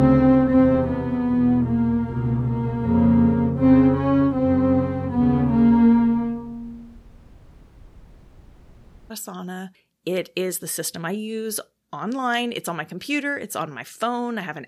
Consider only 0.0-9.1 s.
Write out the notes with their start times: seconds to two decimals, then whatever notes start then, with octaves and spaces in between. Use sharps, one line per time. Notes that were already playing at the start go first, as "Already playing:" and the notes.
Already playing: D2 C#3 C4
0.50 E2 C3 C4
0.88 B3
1.27 E2 B2
1.65 A#3
2.04 C#2 B2
2.43 A#3
2.81 F2 C#3
3.58 F2 C#3 C4
3.96 C#4
4.35 F#2 C#3 C4
5.12 D#2 C#3 B3
5.51 A#3